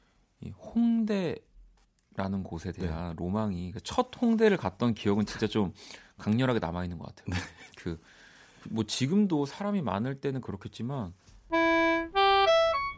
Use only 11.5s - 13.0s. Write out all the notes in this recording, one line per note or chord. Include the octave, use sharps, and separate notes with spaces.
E4
G4
E5
C#6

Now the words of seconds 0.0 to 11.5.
이 홍대라는 곳에 대한 네. 로망이 그러니까 첫 홍대를 갔던 기억은 진짜 좀 강렬하게 남아 있는 것 같아요. 네. 그뭐 지금도 사람이 많을 때는 그렇겠지만